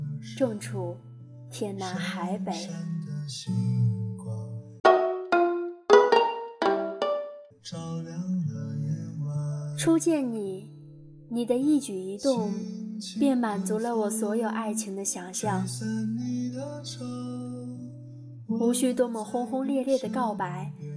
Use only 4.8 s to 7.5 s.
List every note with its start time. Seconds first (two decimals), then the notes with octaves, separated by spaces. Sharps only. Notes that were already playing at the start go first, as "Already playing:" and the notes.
4.85 F#4 D#5 E5
5.32 F4
5.90 G#4 B4
6.12 A#4 A#5
6.62 G3 E4
7.02 D5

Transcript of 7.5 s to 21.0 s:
初见你，你的一举一动便满足了我所有爱情的想象，无需多么轰轰烈烈的告白，